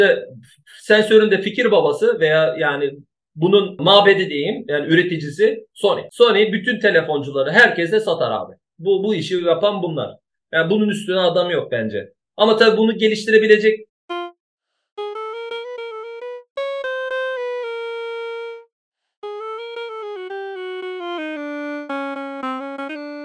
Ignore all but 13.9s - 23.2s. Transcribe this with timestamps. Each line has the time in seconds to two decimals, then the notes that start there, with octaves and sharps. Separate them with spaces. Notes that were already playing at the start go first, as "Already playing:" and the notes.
14.10 F4
14.98 G#4
15.15 A4
15.34 A#4
15.51 A#4
15.64 B4
15.78 A#4
15.92 A4
16.04 A#4
16.21 B4
16.57 C#5
16.84 C5
17.11 C5
17.37 B4
17.63 A#4
19.23 G#4
19.40 A4
19.59 A#4
19.76 A#4
19.89 A4
20.03 G#4
20.16 F#4
20.30 G4
20.55 F#4
20.82 F#4
21.00 F4
21.18 D#4
21.36 D4
21.89 C#4
22.16 C#4
22.43 C4
22.60 C#4
22.78 C#4
22.89 D#4
22.95 D4